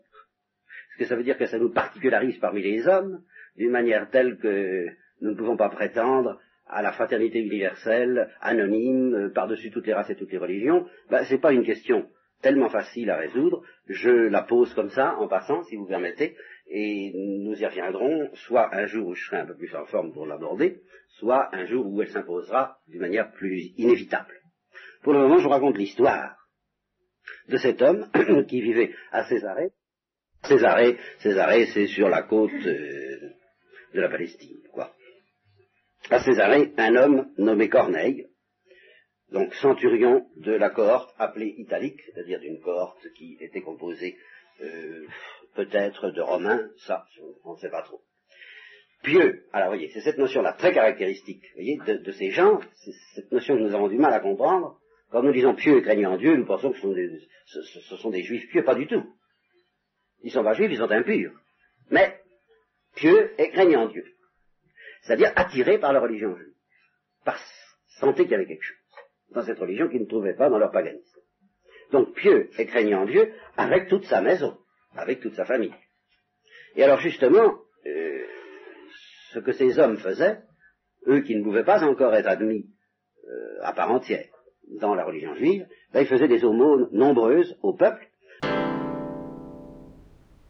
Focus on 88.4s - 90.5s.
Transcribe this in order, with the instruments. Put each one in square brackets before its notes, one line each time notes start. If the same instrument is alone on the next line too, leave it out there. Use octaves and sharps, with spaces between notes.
[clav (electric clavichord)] D3 E3 G3 G#3 C4 D4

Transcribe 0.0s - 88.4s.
Est-ce que ça veut dire que ça nous particularise parmi les hommes d'une manière telle que nous ne pouvons pas prétendre à la fraternité universelle, anonyme, euh, par-dessus toutes les races et toutes les religions? Ben, Ce n'est pas une question tellement facile à résoudre. Je la pose comme ça, en passant, si vous permettez, et nous y reviendrons, soit un jour où je serai un peu plus en forme pour l'aborder, soit un jour où elle s'imposera d'une manière plus inévitable. Pour le moment, je vous raconte l'histoire de cet homme qui vivait à Césarée. Césarée, Césarée, c'est sur la côte euh, de la Palestine, quoi. À Césarée, un homme nommé Corneille, donc centurion de la cohorte appelée italique, c'est-à-dire d'une cohorte qui était composée euh, peut-être de Romains, ça, on ne sait pas trop. Pieux, alors voyez, c'est cette notion-là très caractéristique, voyez, de, ces gens, c'est cette notion que nous avons du mal à comprendre, quand nous disons pieux et craignant Dieu, nous pensons que ce sont, des, ce, sont des juifs pieux, pas du tout. Ils sont pas juifs, ils sont impurs. Mais pieux et craignant Dieu. C'est-à-dire attirés par la religion juive. Par sentir qu'il y avait quelque chose dans cette religion qu'ils ne trouvaient pas dans leur paganisme. Donc pieux et craignant Dieu avec toute sa maison, avec toute sa famille. Et alors justement, euh, ce que ces hommes faisaient, eux qui ne pouvaient pas encore être admis euh, à part entière dans la religion juive, ben, ils faisaient des aumônes nombreuses au peuple,